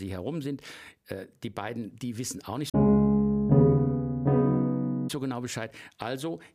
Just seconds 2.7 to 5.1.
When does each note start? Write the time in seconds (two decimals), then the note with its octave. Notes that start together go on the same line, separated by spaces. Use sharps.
2.74 C#2 C#3 G#3
3.49 D#2 C#3 B3
4.26 C#3 F#3 B3 D#4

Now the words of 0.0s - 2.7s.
sie herum sind, äh, die beiden, die wissen auch nicht